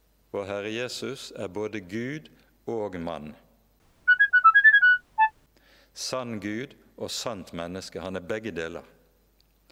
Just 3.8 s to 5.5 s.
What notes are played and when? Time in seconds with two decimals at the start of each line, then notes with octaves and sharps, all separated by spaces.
4.08 F#6
4.19 G#6
4.33 F#6
4.44 E6
4.54 G#6
4.64 A6
4.72 G#6
4.82 F#6
5.18 A5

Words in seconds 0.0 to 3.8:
Vår Herre Jesus er både Gud og mann.